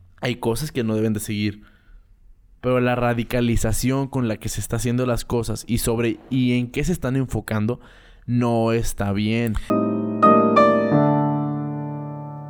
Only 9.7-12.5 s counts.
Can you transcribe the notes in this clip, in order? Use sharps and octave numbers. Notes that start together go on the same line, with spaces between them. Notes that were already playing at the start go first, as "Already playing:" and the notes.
Already playing: A2 G3 C4 D#4 D#5 D#6
A2 G3 A#3 D4 D#5 D#6
D5 D6
D3 A3 D4